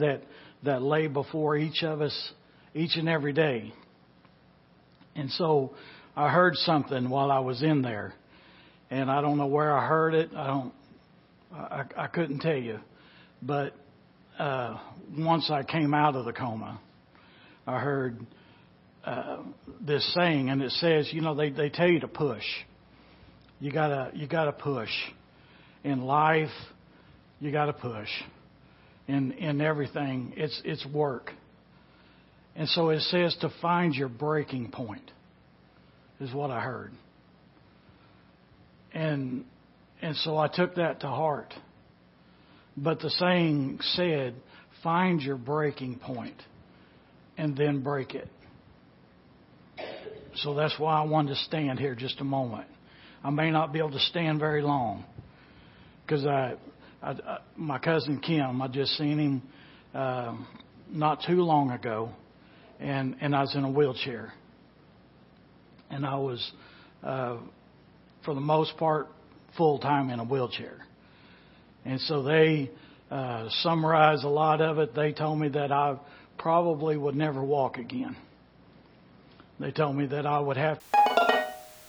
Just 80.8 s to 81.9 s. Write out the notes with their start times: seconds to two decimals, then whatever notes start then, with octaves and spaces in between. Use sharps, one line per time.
80.94 G#5
81.06 F#5
81.17 F5
81.29 D#5 F#5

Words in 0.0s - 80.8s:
that that lay before each of us each and every day. And so I heard something while I was in there, and I don't know where I heard it. I don't. I, I couldn't tell you, but uh, once I came out of the coma, I heard uh, this saying, and it says, you know, they they tell you to push. You gotta you gotta push in life. You gotta push in in everything. It's it's work. And so it says to find your breaking point is what I heard. And and so I took that to heart. But the saying said, find your breaking point and then break it. So that's why I wanted to stand here just a moment. I may not be able to stand very long because I, I, I, my cousin Kim, I just seen him uh, not too long ago, and and I was in a wheelchair, and I was, uh, for the most part, full time in a wheelchair, and so they uh, summarized a lot of it. They told me that I probably would never walk again. They told me that I would have